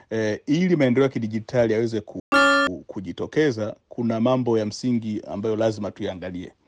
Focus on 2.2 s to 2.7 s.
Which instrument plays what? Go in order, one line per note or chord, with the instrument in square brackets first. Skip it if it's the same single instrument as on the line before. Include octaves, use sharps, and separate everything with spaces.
[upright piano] C#4 [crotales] D6 F6 A6